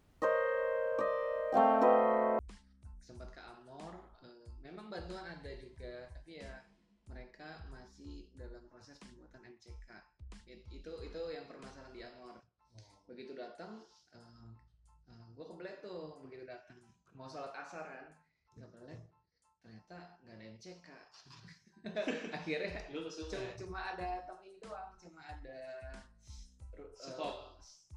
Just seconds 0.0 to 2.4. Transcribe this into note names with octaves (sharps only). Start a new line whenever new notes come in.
A#4 C5 C#5 D#5
D5 D#5
A3 C4 F5 G5
F#4 B4 C5 D#5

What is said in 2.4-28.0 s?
sempat ke Amor eh, memang bantuan ada juga tapi ya mereka masih dalam proses pembuatan MCK It- itu itu yang permasalahan di Amor Oh. begitu datang uh, gue kebelet tuh begitu datang. Mau sholat asar kan? Kebelet ternyata nggak ada MCK akhirnya Lu cuma, cuma ada tem ini doang cuma ada eh, Stop.